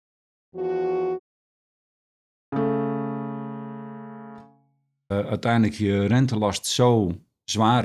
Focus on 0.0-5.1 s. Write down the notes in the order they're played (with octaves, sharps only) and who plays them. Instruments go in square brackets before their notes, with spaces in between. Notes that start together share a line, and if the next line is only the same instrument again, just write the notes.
[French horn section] E2 F3 F#4
[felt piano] C#3 A3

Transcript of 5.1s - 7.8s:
uiteindelijk je rentelast zo zwaar